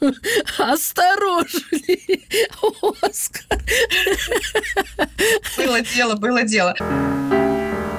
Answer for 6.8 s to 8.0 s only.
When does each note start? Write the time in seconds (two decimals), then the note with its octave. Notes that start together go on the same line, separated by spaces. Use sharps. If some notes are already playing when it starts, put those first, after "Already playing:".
Already playing: E1
6.90 C#3
7.31 D2 G4
7.72 E1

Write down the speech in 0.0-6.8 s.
Осторожней, Оскар. Было дело, было дело.